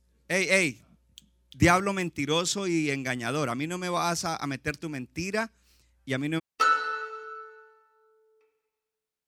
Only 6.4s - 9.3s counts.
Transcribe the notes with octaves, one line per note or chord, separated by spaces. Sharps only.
A4 E6 F#6